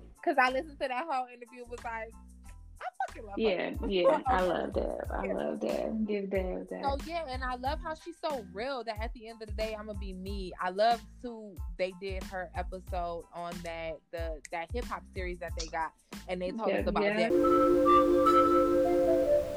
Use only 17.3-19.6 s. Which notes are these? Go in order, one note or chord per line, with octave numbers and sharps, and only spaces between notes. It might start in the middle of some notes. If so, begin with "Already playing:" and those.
Already playing: D4 F4 A4 C5
E6
D6
E6
E6
F5
E5
D5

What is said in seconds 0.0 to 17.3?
because I listened to that whole interview, was like, I Yeah, yeah. I love that. I love that. Give Deb that. So yeah, and I love how she's so real that at the end of the day, I'm gonna be me. I love too. They did her episode on that the that hip hop series that they got, and they told Yeah, us about yeah.